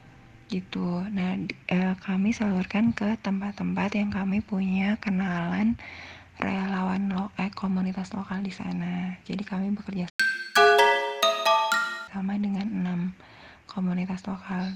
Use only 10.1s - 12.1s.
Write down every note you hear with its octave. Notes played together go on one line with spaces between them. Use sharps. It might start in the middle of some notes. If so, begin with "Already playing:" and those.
G6
G#4 F5 G#5 D6 F#6 G#6
C#5 A#5 G#6 B6 G7
E5 D#6
E5 A5 D6
F6 A#6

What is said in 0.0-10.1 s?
gitu nah eh, kami salurkan ke tempat-tempat yang kami punya kenalan relawan lo eh, komunitas lokal di sana. Jadi kami bekerja